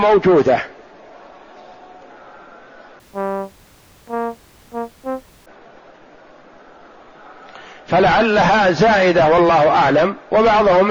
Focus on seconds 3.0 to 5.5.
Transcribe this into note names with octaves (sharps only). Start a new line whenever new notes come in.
G3
A#3
A#3
C4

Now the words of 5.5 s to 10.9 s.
فلعلها زائدة والله أعلم وبعضهم